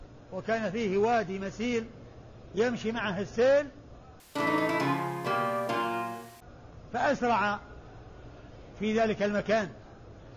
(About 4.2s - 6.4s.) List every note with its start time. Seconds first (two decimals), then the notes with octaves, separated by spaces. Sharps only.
4.35 A2 E3 A3 D4
4.47 D#4
4.58 D#4
4.69 E4
4.80 C#3 F3 G#3 F4
5.24 B2 G3 A#3
5.69 A#2 F#3 A#3 F4